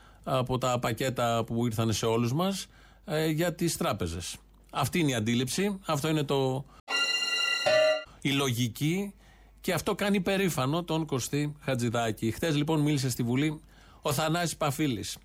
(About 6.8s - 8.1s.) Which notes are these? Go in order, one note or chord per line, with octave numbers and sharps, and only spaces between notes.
F6 B6
D4 D#5 F#5